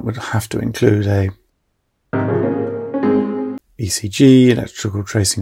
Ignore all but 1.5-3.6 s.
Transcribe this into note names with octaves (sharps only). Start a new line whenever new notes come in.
C3 D#3
C#3 F3
A#3 C#4
C#4
G#3 C4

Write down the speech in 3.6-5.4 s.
ECG, electrical tracing